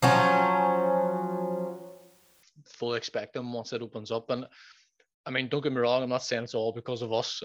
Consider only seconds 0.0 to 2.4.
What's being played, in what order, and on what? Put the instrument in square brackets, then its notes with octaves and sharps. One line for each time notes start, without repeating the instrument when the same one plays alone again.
[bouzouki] F3 F#3 C#4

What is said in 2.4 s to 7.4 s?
fully expect them once it opens up. And I mean, don't get me wrong, I'm not saying it's all because of us.